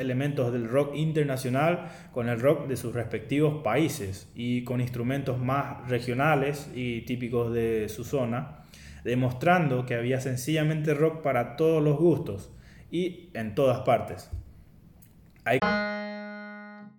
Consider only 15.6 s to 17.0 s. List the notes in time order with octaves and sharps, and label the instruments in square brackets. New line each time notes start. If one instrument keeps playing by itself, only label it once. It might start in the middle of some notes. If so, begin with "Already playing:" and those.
[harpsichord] G#3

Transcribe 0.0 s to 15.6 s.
elementos del rock internacional con el rock de sus respectivos países y con instrumentos más regionales y típicos de su zona, demostrando que había sencillamente rock para todos los gustos y en todas partes. Hay